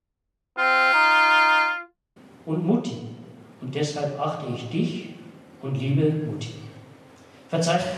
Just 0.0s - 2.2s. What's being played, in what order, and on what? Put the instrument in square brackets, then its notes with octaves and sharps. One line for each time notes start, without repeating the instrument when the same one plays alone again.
[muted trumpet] C4 [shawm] F4
[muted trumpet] D#4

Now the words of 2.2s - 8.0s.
und Mutti und deshalb achte ich dich und liebe Mutti. Verzeih,